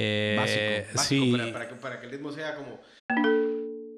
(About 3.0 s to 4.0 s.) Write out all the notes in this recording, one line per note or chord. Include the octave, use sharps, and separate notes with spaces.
A#3
D4
A4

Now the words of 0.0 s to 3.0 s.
básico, sí. Para, que, para que el ritmo sea como,